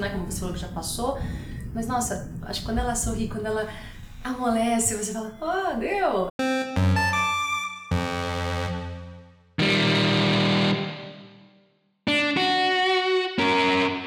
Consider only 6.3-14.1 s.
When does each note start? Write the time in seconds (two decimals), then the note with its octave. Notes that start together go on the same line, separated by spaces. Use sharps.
6.39 C4
6.76 F#2
6.96 A5
7.13 D6
7.91 F2
9.59 D#3 G3
12.08 D4
12.37 F#4
13.39 C#4 A#4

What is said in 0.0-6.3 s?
né? Como você falou que já passou. Mas nossa, acho que quando ela sorri, quando ela amolece, você fala, oh, deu!